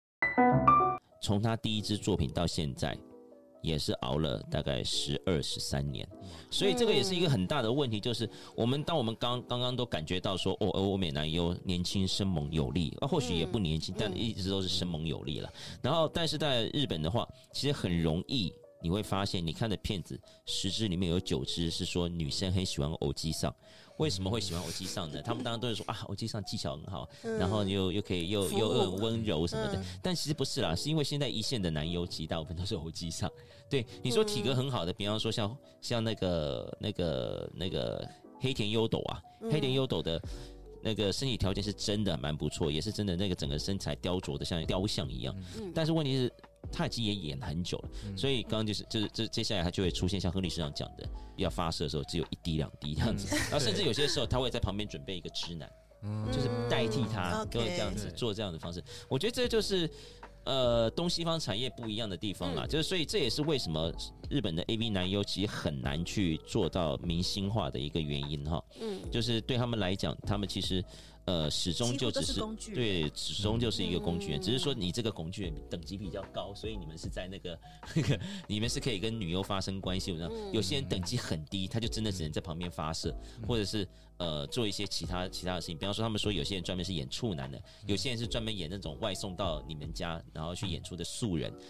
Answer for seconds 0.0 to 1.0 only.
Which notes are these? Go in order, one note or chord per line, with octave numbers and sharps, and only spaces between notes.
B6
B3
C2
D6
F#4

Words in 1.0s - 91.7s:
从他第一支作品到现在，也是熬了大概十二十三年，所以这个也是一个很大的问题，就是我们当我们刚刚刚都感觉到说，哦，欧美男优年轻生猛有力，啊，或许也不年轻，但一直都是生猛有力了。然后，但是在日本的话，其实很容易。你会发现，你看的片子十支里面有九支是说女生很喜欢欧吉桑，为什么会喜欢欧吉桑呢？他们当然都是说啊，欧吉桑技巧很好，然后又又可以又又很温柔什么的。但其实不是啦，是因为现在一线的男优其实大部分都是欧吉桑。对，你说体格很好的，比方说像像那个那个那个黑田优斗啊，黑田优斗的。那个身体条件是真的蛮不错，也是真的那个整个身材雕琢的像雕像一样。嗯，但是问题是，他已经也演很久了，嗯、所以刚刚就是就是这接下来他就会出现像亨利市长讲的，要发射的时候只有一滴两滴这样子，嗯、然后甚至有些时候他会在旁边准备一个直男，嗯、就是代替他，就会这样子做这样的方式。我觉得这就是。呃，东西方产业不一样的地方啦，嗯、就是所以这也是为什么 日本的 AV 男优其实很难去做到明星化的一个原因哈。嗯，就是对他们来讲，他们其实。呃，始终就只是，是对，始终就是一个工具人，嗯、只是说你这个工具人等级比较高，所以你们是在那个那个，你们是可以跟女优发生关系。然后有些人等级很低，他就真的只能在旁边发射，嗯、或者是呃做一些其他其他的事情。比方说，他们说有些人专门是演处男的，有些人是专门演那种外送到你们家然后去演出的素人，